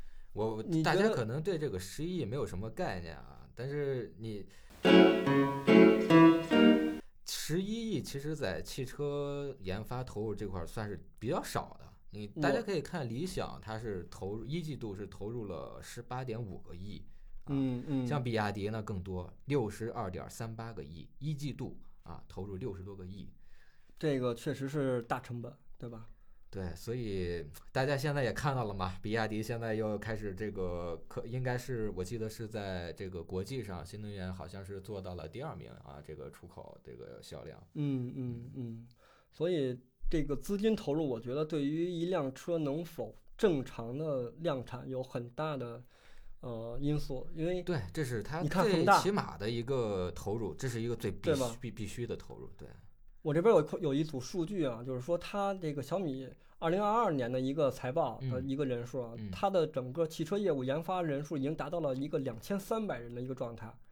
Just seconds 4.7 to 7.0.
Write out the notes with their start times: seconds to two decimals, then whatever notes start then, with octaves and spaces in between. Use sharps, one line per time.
4.85 F#3 A3 C#4 E4
5.26 C#3
5.67 F#3 A3 C#4 E4
6.10 E3
6.51 G3 A#3 D#4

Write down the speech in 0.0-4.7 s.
我大家可能对这个十一亿没有什么概念啊，但是你